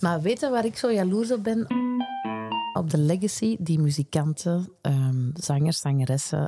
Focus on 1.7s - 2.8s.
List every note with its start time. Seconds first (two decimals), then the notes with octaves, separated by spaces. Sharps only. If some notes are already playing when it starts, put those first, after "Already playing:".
1.71 B3
2.00 G5
2.25 A2
2.52 A#5